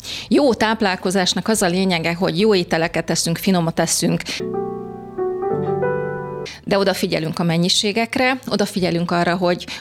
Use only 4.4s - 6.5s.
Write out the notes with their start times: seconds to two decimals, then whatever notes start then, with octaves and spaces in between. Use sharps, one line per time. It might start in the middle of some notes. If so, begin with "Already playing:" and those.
Already playing: B2 F#3 A3 F#4
4.54 G4
5.18 F#4
5.42 G4
5.50 G2 D3 F#3 A4
5.66 G4
5.82 B4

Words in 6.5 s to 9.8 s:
de odafigyelünk a mennyiségekre, odafigyelünk arra, hogy,